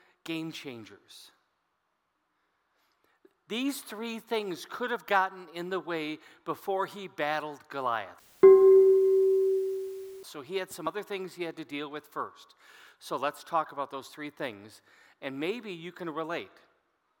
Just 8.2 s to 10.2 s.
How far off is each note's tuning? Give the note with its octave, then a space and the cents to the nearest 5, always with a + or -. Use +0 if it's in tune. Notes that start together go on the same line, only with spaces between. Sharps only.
G4 -40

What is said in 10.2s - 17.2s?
So he had some other things he had to deal with first. So let's talk about those three things, and maybe you can relate.